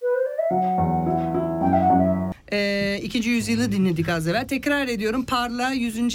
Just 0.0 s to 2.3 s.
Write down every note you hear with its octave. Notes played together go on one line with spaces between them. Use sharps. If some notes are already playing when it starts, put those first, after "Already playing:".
B4
C5
D5
E5
F#3 F#5
E2
E4
E4
F#2 G5
E5
F#5
F#2
E5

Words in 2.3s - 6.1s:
e, ikinci yüzyılı dinledik az evvel. Tekrar ediyorum Parla 100.